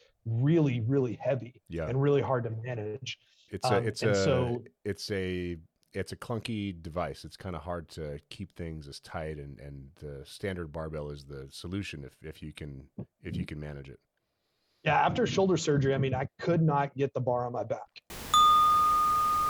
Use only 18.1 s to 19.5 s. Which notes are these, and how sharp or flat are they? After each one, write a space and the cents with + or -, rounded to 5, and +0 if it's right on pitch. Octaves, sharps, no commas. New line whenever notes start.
D#6 -25